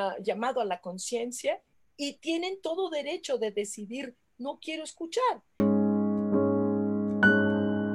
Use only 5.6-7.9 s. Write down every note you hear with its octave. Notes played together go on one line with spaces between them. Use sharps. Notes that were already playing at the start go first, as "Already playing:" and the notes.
Already playing: G#2 G#3 C#4
G#2 G#3 C#4
G#2 G#3 C#4 F#6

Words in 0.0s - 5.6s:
llamado a la conciencia y tienen todo derecho de decidir, no quiero escuchar,